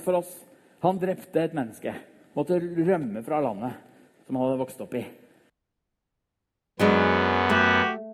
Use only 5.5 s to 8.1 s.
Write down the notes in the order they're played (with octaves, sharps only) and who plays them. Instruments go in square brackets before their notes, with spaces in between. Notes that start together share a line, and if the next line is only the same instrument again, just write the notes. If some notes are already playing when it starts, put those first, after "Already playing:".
[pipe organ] F#2 B3 [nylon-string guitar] F#3 G#3 D4
[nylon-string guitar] A3 [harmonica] F#4 G4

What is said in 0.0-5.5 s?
for oss, han drepte et menneske. Måtte rømme fra landet som han hadde vokst opp i.